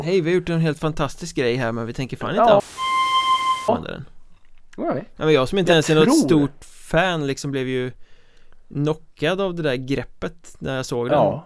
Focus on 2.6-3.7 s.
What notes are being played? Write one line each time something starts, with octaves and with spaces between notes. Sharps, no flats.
C6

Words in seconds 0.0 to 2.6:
hej vi har gjort en helt fantastisk grej här men vi tänker fan inte Ja.